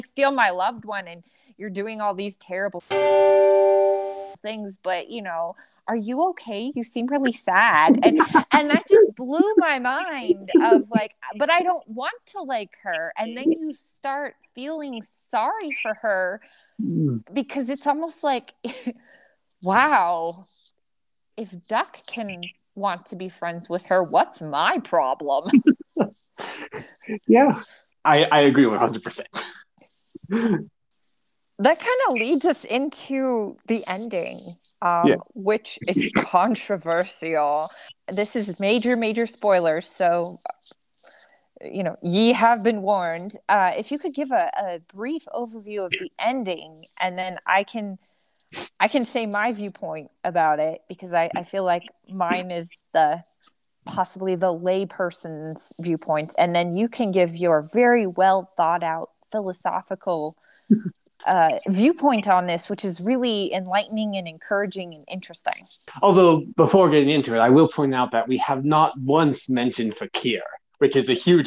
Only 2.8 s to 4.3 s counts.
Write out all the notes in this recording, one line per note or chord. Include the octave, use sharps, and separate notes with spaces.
D4 G4